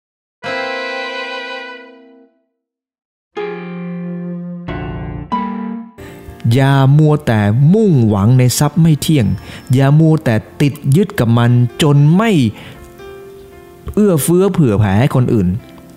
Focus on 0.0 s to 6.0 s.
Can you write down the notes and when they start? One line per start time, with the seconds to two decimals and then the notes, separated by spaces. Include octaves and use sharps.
0.44 A#3 C4 E4 B4 C5 G5
3.37 F3 F4 G4 G#4
4.68 F1 A#1 D3 F4 F#4 E5
5.32 G3 A#3 A4 B5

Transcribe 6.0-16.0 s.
อย่ามัวแต่มุ่งหวังในทรัพย์ไม่เที่ยงอย่ามัวแต่ติดยึดกับมันจนไม่เอื้อเฟื้อเผื่อแผ่ให้คนอื่น